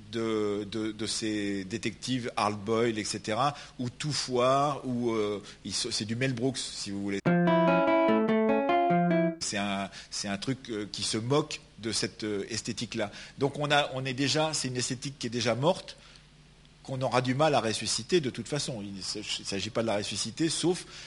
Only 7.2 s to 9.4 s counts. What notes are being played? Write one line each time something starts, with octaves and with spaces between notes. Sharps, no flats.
F3
E4
C#4
E4
A3
A3
C#4
F4
F3
E4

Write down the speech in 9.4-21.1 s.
C'est un, truc euh, qui se moque de cette esthétique-là. Donc c'est une esthétique qui est déjà morte, qu'on aura du mal à ressusciter de toute façon. Il ne s'agit pas de la ressusciter, sauf